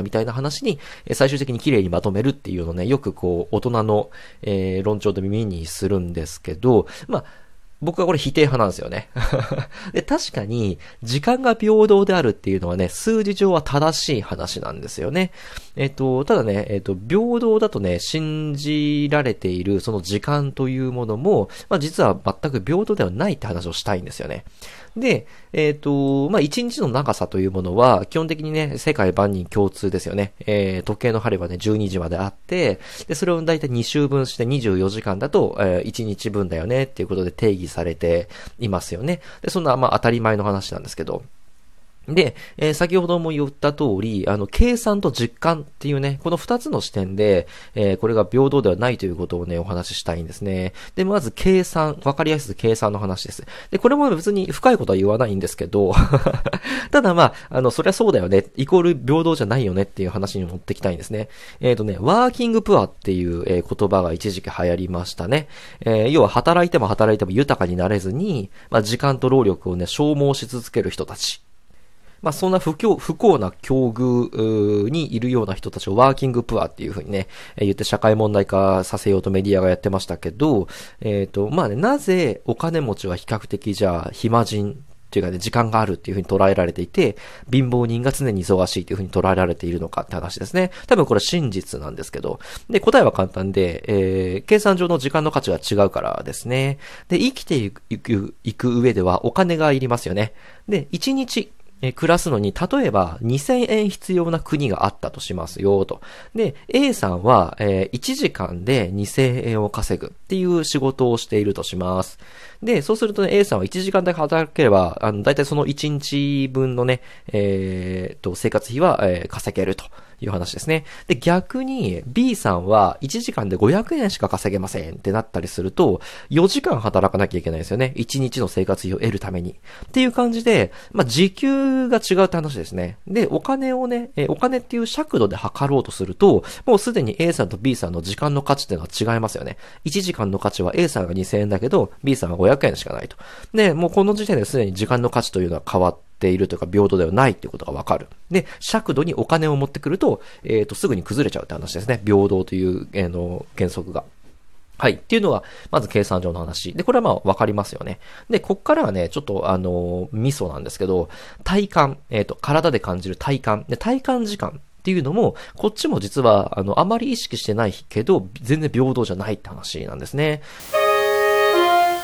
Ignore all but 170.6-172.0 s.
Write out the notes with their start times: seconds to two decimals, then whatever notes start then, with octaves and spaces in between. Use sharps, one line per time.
170.73 G#4 C#5 D#5
171.53 F4